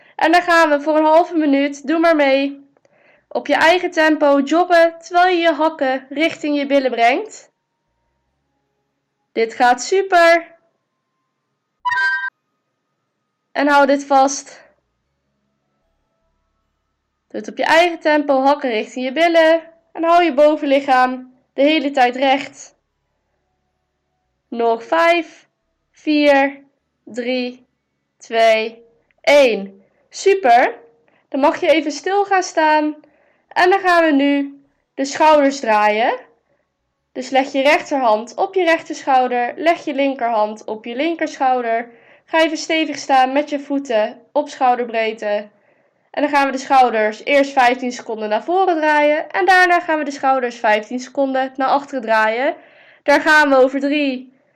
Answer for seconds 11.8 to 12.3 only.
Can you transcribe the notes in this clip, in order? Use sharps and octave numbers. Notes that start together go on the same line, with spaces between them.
B5
A#6
G6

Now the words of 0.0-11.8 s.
En dan gaan we voor een halve minuut, doe maar mee, op je eigen tempo joggen terwijl je je hakken richting je billen brengt. Dit gaat super.